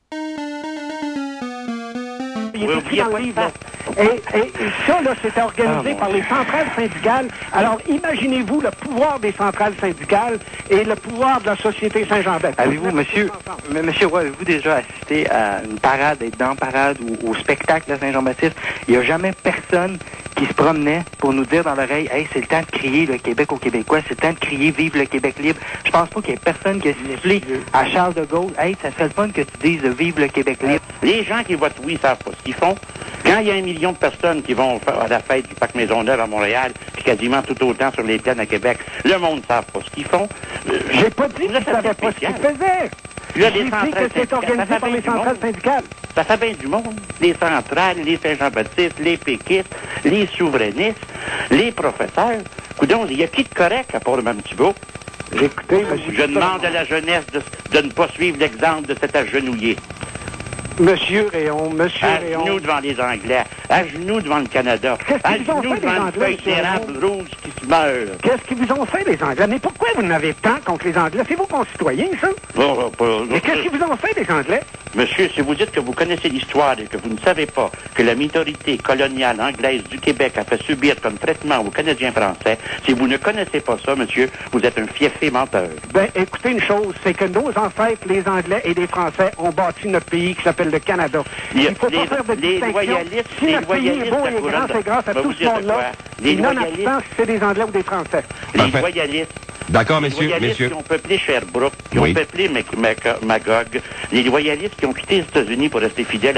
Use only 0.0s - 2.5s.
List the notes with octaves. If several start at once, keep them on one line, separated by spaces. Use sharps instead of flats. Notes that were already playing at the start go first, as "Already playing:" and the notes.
D#4
D4
D#4
D4
D#4
D4
C#4
B3
A#3
B3
C4
A3